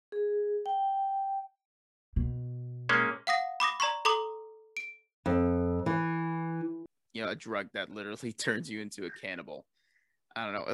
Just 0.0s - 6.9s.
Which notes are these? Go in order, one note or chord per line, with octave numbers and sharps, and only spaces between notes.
G#4
G5
B2
G#3 A#3 C#4
F5 F#5 D#6 A#6
B5 D6 D#6 A#6
D5 A#5 C6 C#6
A4 A#5 C6 D6 D#6
D7
F2
E3